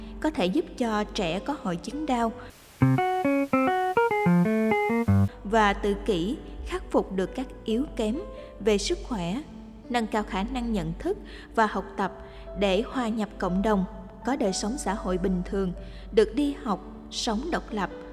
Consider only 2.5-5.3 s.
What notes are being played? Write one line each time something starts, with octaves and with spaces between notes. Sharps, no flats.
C3
F#4
C#4
C4
F#4
A#4
G#4
F3
A3
G#4
A#3
G2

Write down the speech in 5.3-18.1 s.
và tự kỷ, khắc phục được các yếu kém về sức khỏe, nâng cao khả năng nhận thức và học tập để hòa nhập cộng đồng, có đời sống xã hội bình thường, được đi học, sống độc lập,